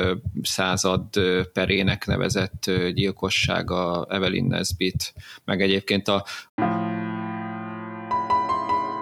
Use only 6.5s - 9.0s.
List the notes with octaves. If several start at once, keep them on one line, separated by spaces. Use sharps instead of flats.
A2 F3
B5
B5
C6
B5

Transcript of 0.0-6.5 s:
század perének nevezett gyilkossága Evelyn Nesbit, meg egyébként a,